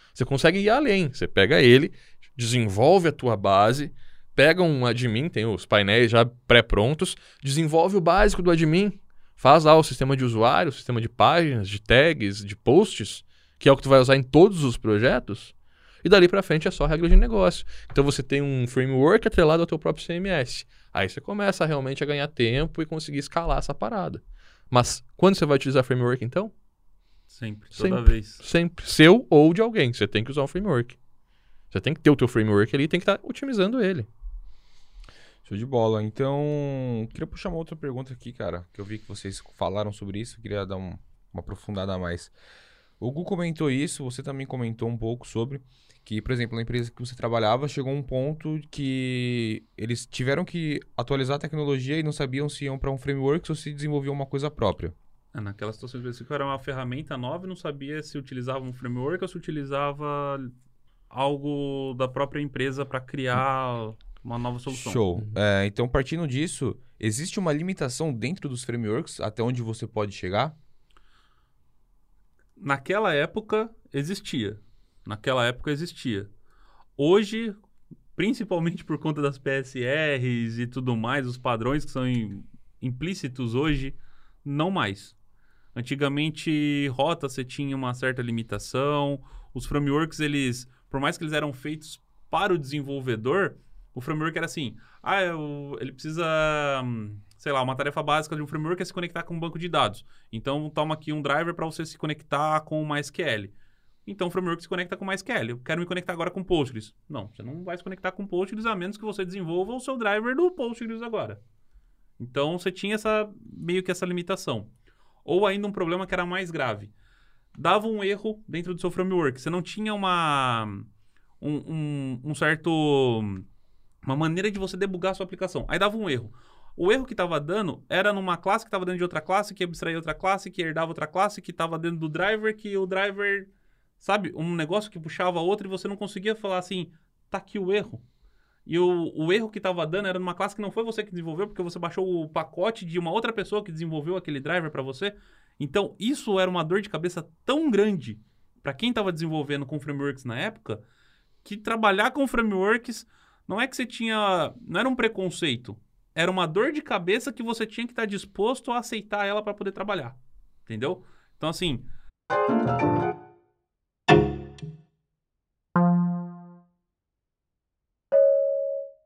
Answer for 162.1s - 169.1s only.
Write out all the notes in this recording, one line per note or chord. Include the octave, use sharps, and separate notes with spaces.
G#4 C5 D5 G5 C6 F#6
A3 A#3 D4 F4
E1 F5 E6
D#1 G2 D3 F3 A5 D7
F4 G#4 F#5
C#2 G#2 D#4 F#4 F5 A5
F3
C#5 D#5